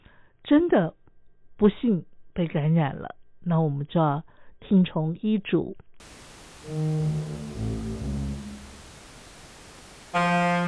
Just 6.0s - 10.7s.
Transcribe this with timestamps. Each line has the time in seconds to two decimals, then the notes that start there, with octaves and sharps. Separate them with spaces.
6.65 D#3
7.04 D2
7.55 A1
8.00 C#2
10.15 F3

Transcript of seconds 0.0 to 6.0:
真的不幸被感染了，那我们就要听从医嘱，